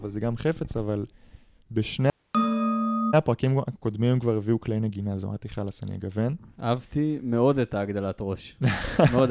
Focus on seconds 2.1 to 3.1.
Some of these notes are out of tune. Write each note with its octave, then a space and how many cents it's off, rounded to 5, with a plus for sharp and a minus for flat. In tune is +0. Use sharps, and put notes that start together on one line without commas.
A3 +30 D5 +0 D#6 +0